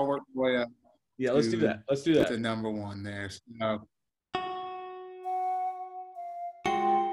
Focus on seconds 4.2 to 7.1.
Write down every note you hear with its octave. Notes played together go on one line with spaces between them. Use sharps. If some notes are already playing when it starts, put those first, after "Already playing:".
F#4
F#5
F5
G#3 F4 F#4 G5